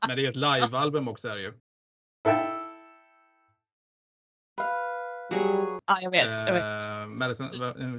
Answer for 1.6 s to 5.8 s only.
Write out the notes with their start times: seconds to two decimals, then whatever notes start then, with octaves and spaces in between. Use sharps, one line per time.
2.25 E4 A4 E5 G5 A5
4.58 B4 F5
5.31 F#3 G3 G#4 C#5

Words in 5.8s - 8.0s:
Ja, jag vet. Jag vet. Eh, Madison, jag